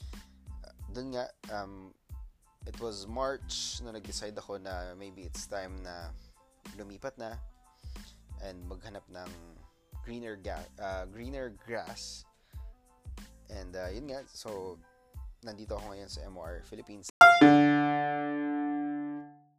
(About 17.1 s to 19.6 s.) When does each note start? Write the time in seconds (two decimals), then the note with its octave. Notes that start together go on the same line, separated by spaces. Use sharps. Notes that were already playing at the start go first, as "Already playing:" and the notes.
17.21 F5
17.41 D3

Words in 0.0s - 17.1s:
uh, dun nga, um, it was March na nag-decide ako na maybe it's time na lumipat na and maghanap ng greener ga- uh, greener grass and uh, yun nga so nandito ako ngayon sa MOR Philippines.